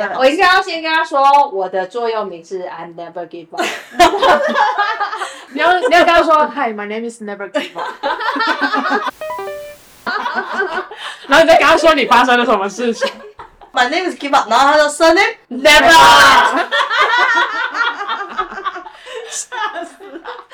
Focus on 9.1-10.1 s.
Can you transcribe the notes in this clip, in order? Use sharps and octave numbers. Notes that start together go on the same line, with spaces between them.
D#5
B5
G4
D5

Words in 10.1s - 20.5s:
然后你再跟他说你发生了什么事情。My name is give up，然后他说 Surname never。吓死